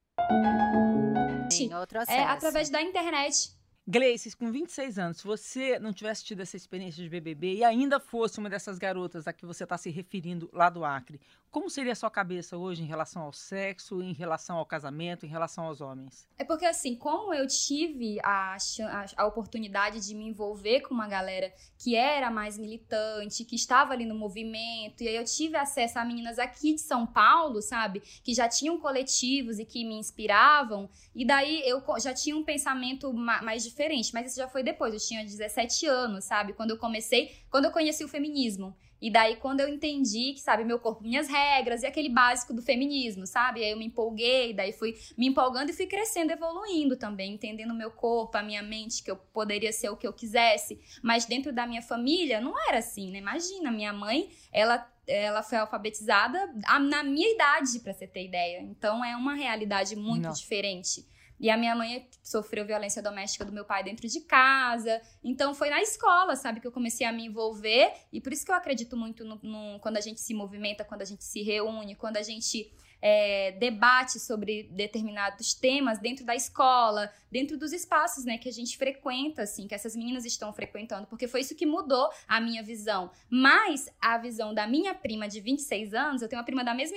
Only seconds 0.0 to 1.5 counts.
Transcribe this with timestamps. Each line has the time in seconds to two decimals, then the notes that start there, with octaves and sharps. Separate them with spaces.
0.18 F5
0.29 A3 F#5
0.44 G#5
0.51 A3
0.59 G#5
0.73 A3 G#5
0.94 C#3
1.15 B3 F#5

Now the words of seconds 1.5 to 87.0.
Sim, outro acesso. É, através da internet. Gleice, com 26 anos, se você não tivesse tido essa experiência de BBB e ainda fosse uma dessas garotas a que você está se referindo lá do Acre, como seria a sua cabeça hoje em relação ao sexo, em relação ao casamento, em relação aos homens? É porque, assim, como eu tive a, a, a oportunidade de me envolver com uma galera que era mais militante, que estava ali no movimento, e aí eu tive acesso a meninas aqui de São Paulo, sabe, que já tinham coletivos e que me inspiravam, e daí eu já tinha um pensamento mais diferente, mas isso já foi depois, eu tinha 17 anos, sabe? Quando eu comecei, quando eu conheci o feminismo. E daí, quando eu entendi que, sabe, meu corpo, minhas regras, e aquele básico do feminismo, sabe? Aí eu me empolguei, daí fui me empolgando e fui crescendo, evoluindo também, entendendo meu corpo, a minha mente, que eu poderia ser o que eu quisesse. Mas dentro da minha família, não era assim, né? Imagina, minha mãe, ela ela foi alfabetizada na minha idade, para você ter ideia. Então é uma realidade muito Não. diferente. E a minha mãe sofreu violência doméstica do meu pai dentro de casa. Então foi na escola, sabe, que eu comecei a me envolver. E por isso que eu acredito muito no, no quando a gente se movimenta, quando a gente se reúne, quando a gente é, debate sobre determinados temas dentro da escola, dentro dos espaços, né, que a gente frequenta, assim, que essas meninas estão frequentando, porque foi isso que mudou a minha visão. Mas a visão da minha prima de 26 anos, eu tenho uma prima da mesma